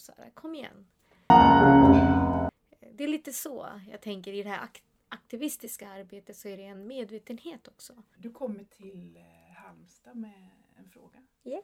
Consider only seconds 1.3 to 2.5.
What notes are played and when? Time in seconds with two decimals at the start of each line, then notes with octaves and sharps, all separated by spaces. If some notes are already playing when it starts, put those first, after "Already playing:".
Already playing: C#2 C#3 F3 A#3 F#5 A#5
1.40 C#2
1.61 C#3
1.81 F1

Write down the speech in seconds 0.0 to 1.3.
Så här, kom igen.